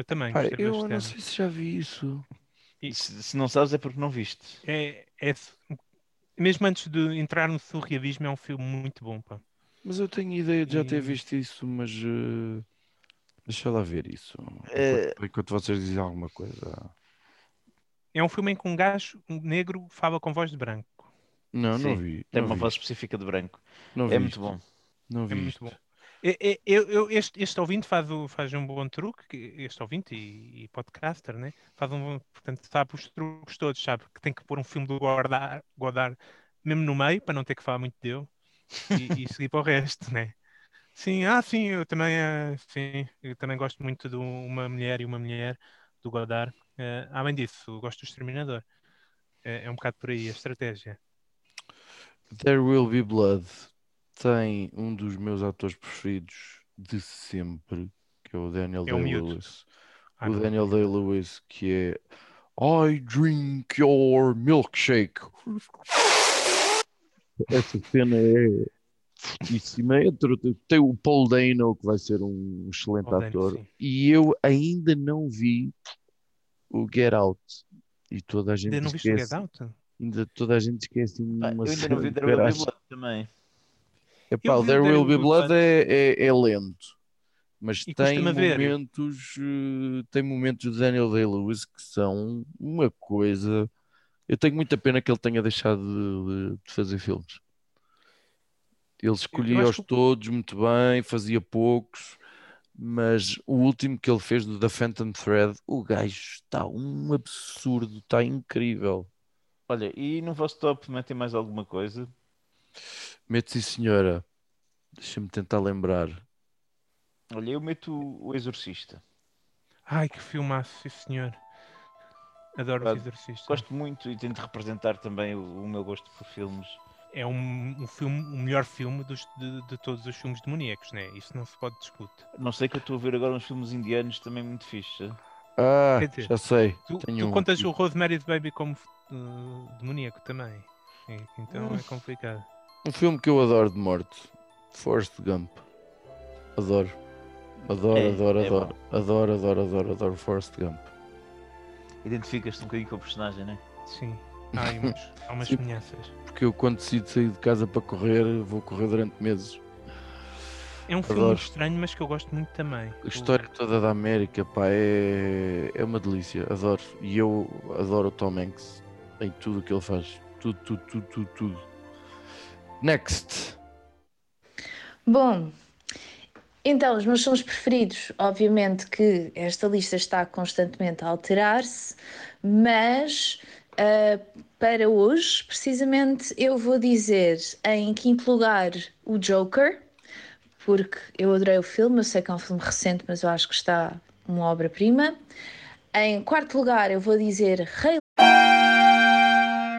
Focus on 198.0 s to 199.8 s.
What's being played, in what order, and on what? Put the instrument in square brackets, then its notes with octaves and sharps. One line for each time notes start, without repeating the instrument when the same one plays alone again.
[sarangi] A#3 [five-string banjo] E4 F#4 A#5 [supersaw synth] G5